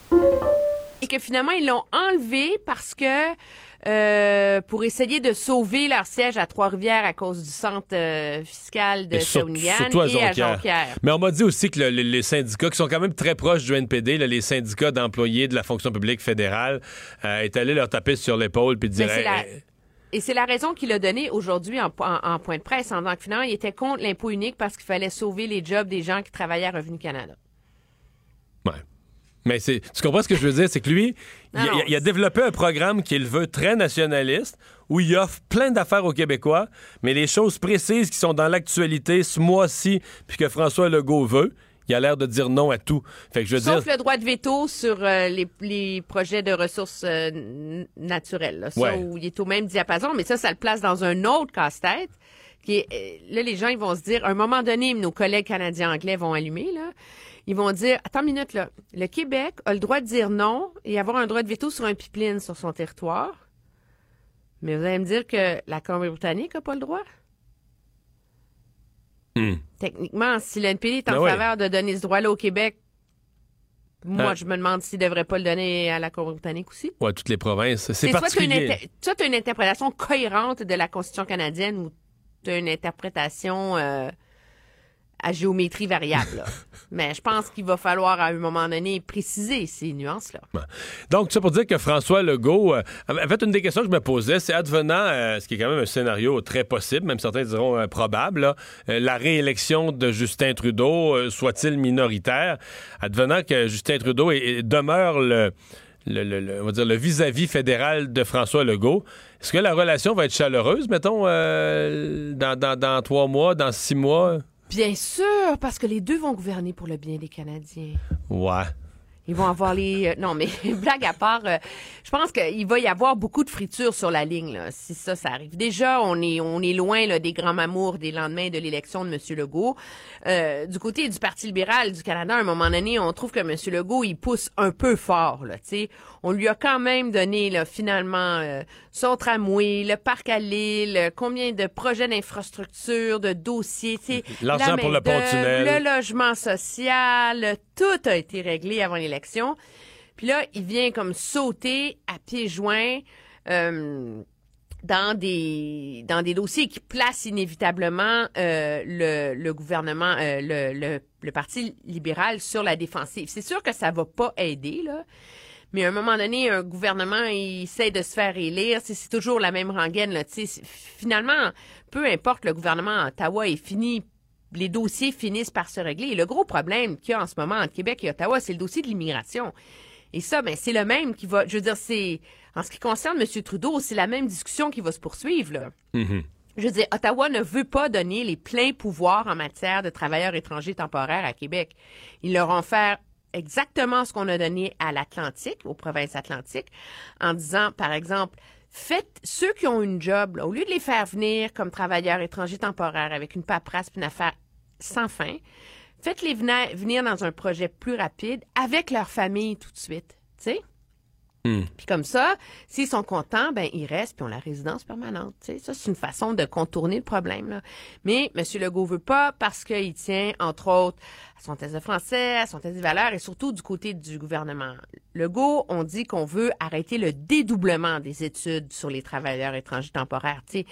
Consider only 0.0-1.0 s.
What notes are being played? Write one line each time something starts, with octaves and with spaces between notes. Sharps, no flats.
F4
C#5
C5
D5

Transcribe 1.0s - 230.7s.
Et que finalement, ils l'ont enlevé parce que euh, pour essayer de sauver leur siège à Trois-Rivières à cause du centre euh, fiscal de sur- Shawinigan à et à Jonquière. Jonquière. Mais on m'a dit aussi que le- le- les syndicats, qui sont quand même très proches du NPD, là, les syndicats d'employés de la fonction publique fédérale, euh, est allé leur taper sur l'épaule puis dire Et c'est la raison qu'il a donnée aujourd'hui en, en- en point de presse en disant que finalement, il était contre l'impôt unique parce qu'il fallait sauver les jobs des gens qui travaillaient à Revenu Canada. Ouais. Mais c'est, tu comprends ce que je veux dire? C'est que lui, il, Non, non. il- il a développé un programme qu'il veut très nationaliste, où il offre plein d'affaires aux Québécois, mais les choses précises qui sont dans l'actualité ce mois-ci, puis que François Legault veut, il a l'air de dire non à tout. Fait que je veux Sauf dire. le droit de veto sur euh, les, les projets de ressources euh, naturelles. Là. Ça, Ouais. où il est au même diapason, mais ça, ça le place dans un autre casse-tête. Qui est, euh, là, les gens, ils vont se dire, à un moment donné, nos collègues canadiens-anglais vont allumer, là. Ils vont dire, attends une minute, là. Le Québec a le droit de dire non et avoir un droit de veto sur un pipeline sur son territoire. Mais vous allez me dire que la Colombie-Britannique n'a pas le droit? Hmm. Techniquement, si l'NPD est en Ben ouais. faveur de donner ce droit-là au Québec, moi, Ah. je me demande s'il devrait pas le donner à la Colombie-Britannique aussi. Ouais, toutes les provinces. C'est soit tu as particulier. soit t'as une interprétation cohérente de la Constitution canadienne ou tu as une interprétation euh, à géométrie variable. là. Mais je pense qu'il va falloir à un moment donné préciser ces nuances-là. Donc, ça pour dire que François Legault, euh, en fait, une des questions que je me posais, c'est advenant, euh, ce qui est quand même un scénario très possible, même certains diront euh, probable, là, euh, la réélection de Justin Trudeau, soit-il minoritaire, advenant que Justin Trudeau est- est- demeure le, le, le- le- on va dire le vis-à-vis fédéral de François Legault, est-ce que la relation va être chaleureuse, mettons, euh, dans, dans, dans trois mois, dans six mois? Bien sûr, parce que les deux vont gouverner pour le bien des Canadiens. Ouais. Ils vont avoir les... euh, non, mais blague à part, euh, je pense qu'il va y avoir beaucoup de friture sur la ligne, là, si ça, ça arrive. Déjà, on est, on est loin là, des grands mamours des lendemains de l'élection de M. Legault. Euh, du côté du Parti libéral du Canada, à un moment donné, on trouve que M. Legault, il pousse un peu fort. Là, tu sais. on lui a quand même donné là, finalement euh, son tramway, le parc à Lille, euh, combien de projets d'infrastructure, de dossiers, tu sais, L'argent la pour le pont-tunnel. le logement social, tout a été réglé avant Puis là, il vient comme sauter à pieds joints euh, dans des dans des dossiers qui placent inévitablement euh, le, gouvernement, euh, le, le, Parti libéral sur la défensive. C'est sûr que ça va pas aider, là. Mais à un moment donné, un gouvernement il essaie de se faire élire. C'est toujours la même rengaine. Là, finalement, peu importe le gouvernement à Ottawa est fini, les dossiers finissent par se régler. Et le gros problème qu'il y a en ce moment entre Québec et Ottawa, c'est le dossier de l'immigration. Et ça, ben, c'est le même qui va, je veux dire, c'est, en ce qui concerne M. Trudeau, c'est la même discussion qui va se poursuivre, là. Je veux dire, Ottawa ne veut pas donner les pleins pouvoirs en matière de travailleurs étrangers temporaires à Québec. Ils leur ont fait exactement ce qu'on a donné à l'Atlantique, aux provinces atlantiques, en disant, par exemple, faites ceux qui ont une job, là, au lieu de les faire venir comme travailleurs étrangers temporaires avec une paperasse une affaire sans fin, faites-les venir, dans un projet plus rapide avec leur famille tout de suite, tu? Puis comme ça, s'ils sont contents, ben ils restent puis ont la résidence permanente. Tu sais, ça c'est une façon de contourner le problème. Là. Mais M. Legault veut pas parce qu'il tient entre autres à son test de français, à son test des valeurs et surtout du côté du gouvernement. Legault, on dit qu'on veut arrêter le dédoublement des études sur les travailleurs étrangers temporaires.